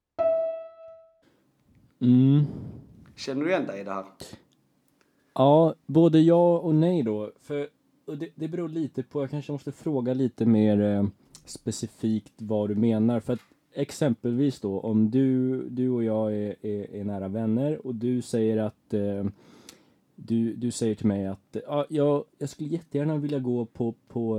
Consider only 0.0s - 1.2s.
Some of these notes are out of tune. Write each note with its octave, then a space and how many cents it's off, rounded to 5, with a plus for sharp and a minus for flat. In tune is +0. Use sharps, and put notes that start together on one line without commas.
E5 -20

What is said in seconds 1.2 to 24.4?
Mm. Känner du igen dig i det här? Ja, både ja och nej då. För det, det beror lite på, jag kanske måste fråga lite mer eh, specifikt vad du menar. För att exempelvis då om du, du och jag är, är, är nära vänner och du säger att eh, du, du säger till mig att ah, jag, jag skulle jättegärna vilja gå på, på